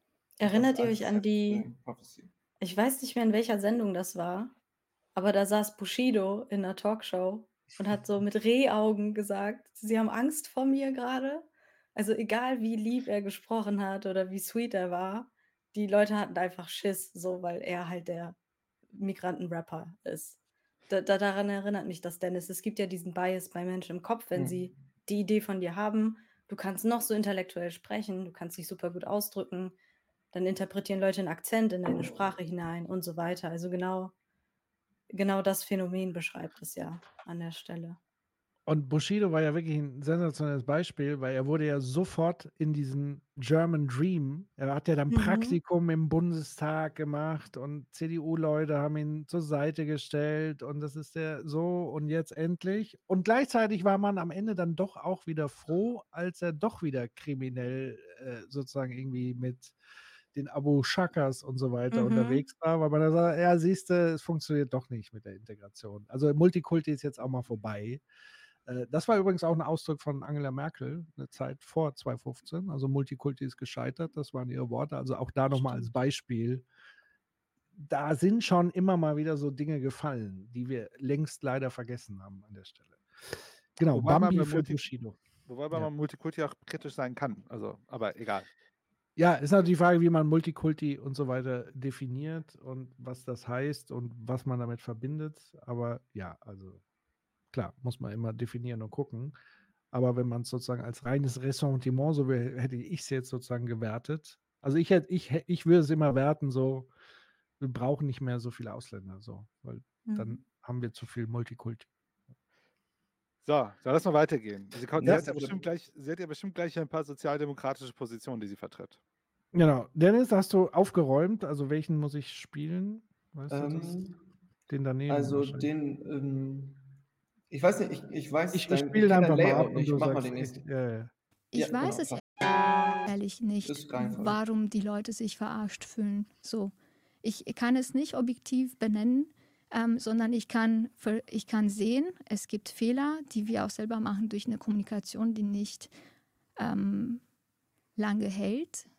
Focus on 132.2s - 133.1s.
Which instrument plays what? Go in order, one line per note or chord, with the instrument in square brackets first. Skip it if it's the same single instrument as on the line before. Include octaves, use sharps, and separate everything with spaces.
[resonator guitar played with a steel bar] F#3 G3 [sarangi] G#5